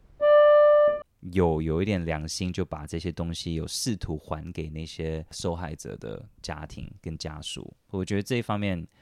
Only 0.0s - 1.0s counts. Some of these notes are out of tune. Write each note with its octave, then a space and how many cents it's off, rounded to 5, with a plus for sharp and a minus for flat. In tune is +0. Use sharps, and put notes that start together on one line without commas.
D5 +15